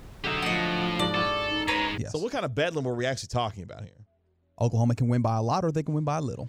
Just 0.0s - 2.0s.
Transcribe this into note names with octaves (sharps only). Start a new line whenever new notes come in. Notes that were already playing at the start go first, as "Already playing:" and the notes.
D3 F#3 D#4 G4 E5
A2 F3 D#5 F#5
G#2 B2 D4 D5
C#4 E4 F#4 A4
D#4
G#2 G#3 B4 C#5 A#5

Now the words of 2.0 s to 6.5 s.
Yes. So, what kind of bedlam were we actually talking about here? Oklahoma can win by a lot, or they can win by a little.